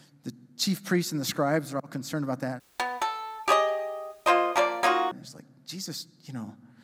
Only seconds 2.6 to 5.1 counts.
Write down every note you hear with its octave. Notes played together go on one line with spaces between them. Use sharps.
B3
A4
G4 G#4 C#5 D#5
A#3 F4 C5 D#5
F3 A#3 A4 D5
A#3 D#4 F4 F#4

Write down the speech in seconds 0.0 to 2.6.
the chief priests and the scribes are all concerned about that.